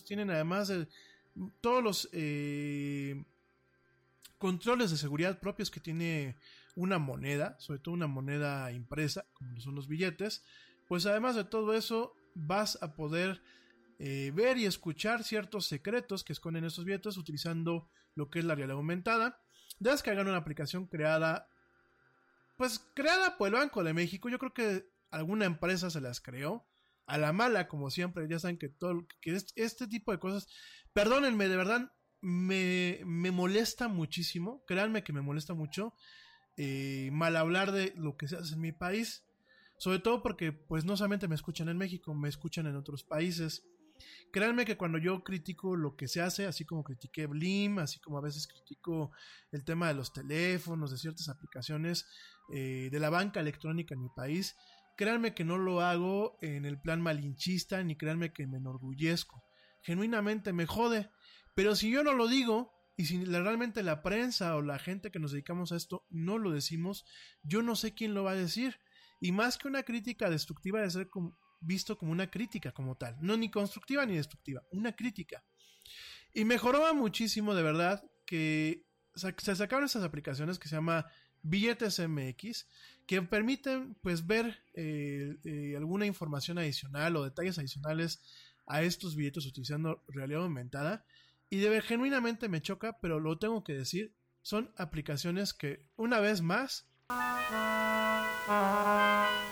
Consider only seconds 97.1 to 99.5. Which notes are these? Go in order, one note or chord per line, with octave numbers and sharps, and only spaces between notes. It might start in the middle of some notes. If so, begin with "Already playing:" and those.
Already playing: B3
A5
D#5
A3 B4
G#3
G3
G#3
G#3
C5
B4